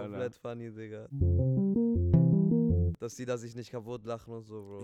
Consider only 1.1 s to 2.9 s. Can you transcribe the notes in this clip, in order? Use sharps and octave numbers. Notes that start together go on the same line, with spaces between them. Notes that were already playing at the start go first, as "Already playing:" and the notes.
Already playing: C#3
F2
C3
G3
A#3
F2
C3 E3
G3
A#3
F2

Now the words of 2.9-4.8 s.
Dass die da sich nicht kaputt lachen und so, Bro.